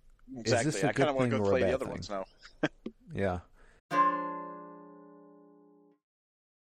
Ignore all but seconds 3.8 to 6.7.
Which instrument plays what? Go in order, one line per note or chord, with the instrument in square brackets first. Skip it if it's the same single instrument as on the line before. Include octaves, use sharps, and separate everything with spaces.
[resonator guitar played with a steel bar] F3 G#3 D4 C5 C#5